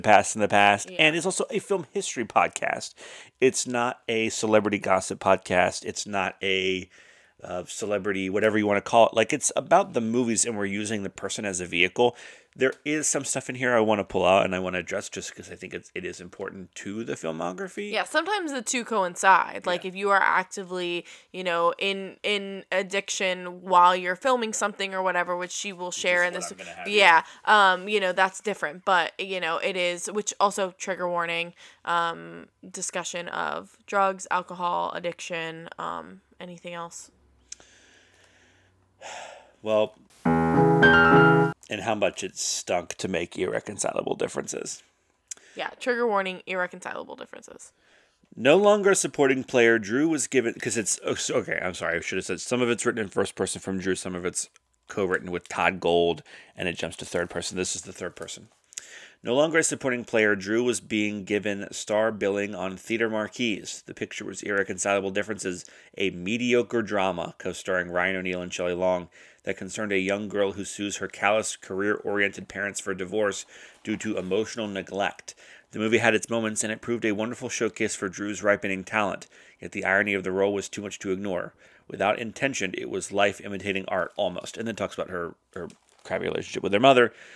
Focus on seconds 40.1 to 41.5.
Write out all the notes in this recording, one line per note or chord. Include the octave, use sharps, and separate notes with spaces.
E2
C#3 E3
E2 G6
F6
E6
C#3 E3 F6